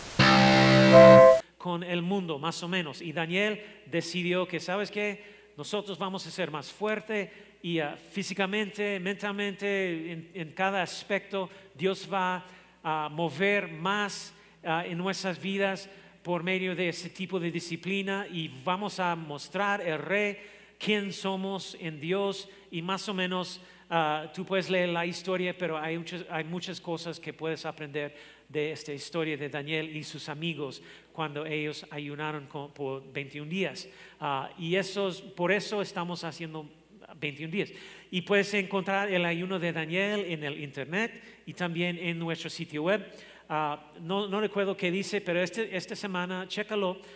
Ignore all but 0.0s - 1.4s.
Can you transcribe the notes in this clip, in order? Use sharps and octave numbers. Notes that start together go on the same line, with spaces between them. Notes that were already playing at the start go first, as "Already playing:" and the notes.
C2
C5 E5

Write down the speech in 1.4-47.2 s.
con el mundo, más o menos. Y Daniel decidió que, ¿sabes qué? nosotros vamos a ser más fuertes y uh, físicamente, mentalmente, en, en, cada aspecto, Dios va a mover más uh, en nuestras vidas por medio de ese tipo de disciplina y vamos a mostrar el rey quién somos en Dios y más o menos uh, tú puedes leer la historia, pero hay muchas, hay muchas cosas que puedes aprender de esta historia de Daniel y sus amigos cuando ellos ayunaron por 21 días. Uh, y esos, por eso estamos haciendo 21 días. Y puedes encontrar el ayuno de Daniel en el internet y también en nuestro sitio web. Uh, no, no, recuerdo qué dice, pero este, esta semana, chécalo